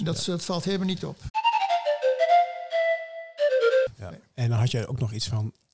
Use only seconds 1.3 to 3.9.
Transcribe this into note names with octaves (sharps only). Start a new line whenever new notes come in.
A5
A#5
A5
G5
F5
D5
C5
E5
F5
E5
D5
C5
A#4
C5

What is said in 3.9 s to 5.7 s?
Ja. Nee. En dan had jij ook nog iets van